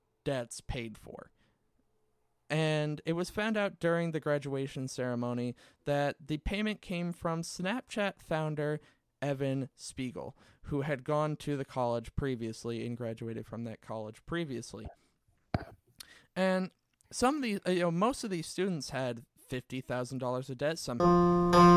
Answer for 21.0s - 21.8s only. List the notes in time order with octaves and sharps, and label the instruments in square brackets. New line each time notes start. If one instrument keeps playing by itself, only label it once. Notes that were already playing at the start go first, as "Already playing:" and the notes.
Already playing: [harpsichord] F3
F3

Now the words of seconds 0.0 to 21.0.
debts paid for. And it was found out during the graduation ceremony that the payment came from Snapchat founder Evan Spiegel, who had gone to the college previously and graduated from that college previously. And some of these, uh, you know, most of these students had $50,000 of debt, some